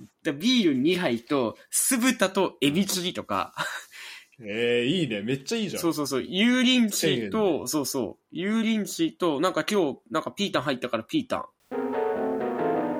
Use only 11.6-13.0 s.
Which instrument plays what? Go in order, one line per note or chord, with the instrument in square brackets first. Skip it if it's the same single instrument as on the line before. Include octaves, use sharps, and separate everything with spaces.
[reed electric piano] B3 C4 G#4 A#4
A4 A#4 C#5 D#5 F#5
A3 C4 F#4
B3 F4 F#4 A#4 D#5 F#5
E3 C4 D#4 F4 G#4 A4
B3 D4 D#4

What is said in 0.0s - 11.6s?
だビール2杯と、酢豚とエビチリとか、ええいいね。めっちゃいいじゃん。そうそうそう、油淋鶏1000円と、そうそう、油淋鶏と、なんか今日、なんかピータン入ったからピータン